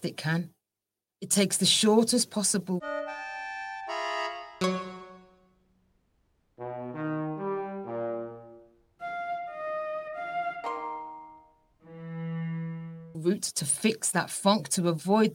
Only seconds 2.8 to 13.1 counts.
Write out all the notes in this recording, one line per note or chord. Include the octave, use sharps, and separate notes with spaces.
D4 D#5
G5 A5
F4 G#4 E5 A#5 B5 C#6
F#3 C#5
B2
D#3
G3
A#2
F5
D#5
F5
D#3 A#3 C6
E3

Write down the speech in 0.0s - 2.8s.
it can. It takes the shortest possible